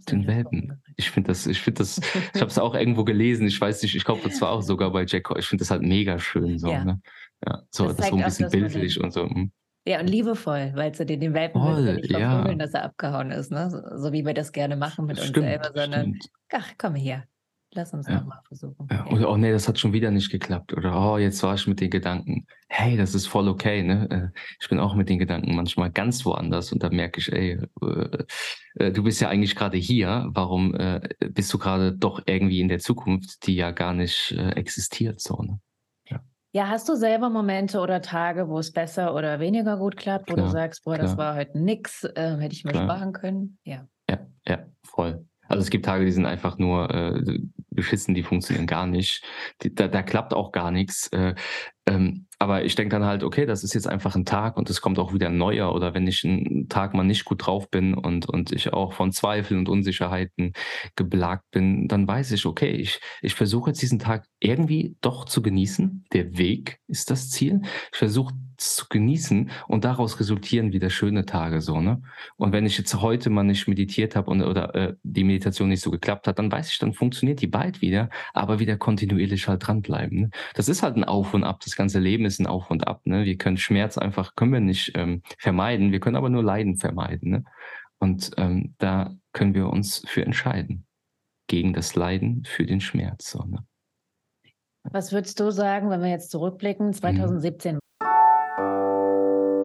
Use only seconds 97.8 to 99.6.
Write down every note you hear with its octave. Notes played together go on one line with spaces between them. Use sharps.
F#4 A4
G2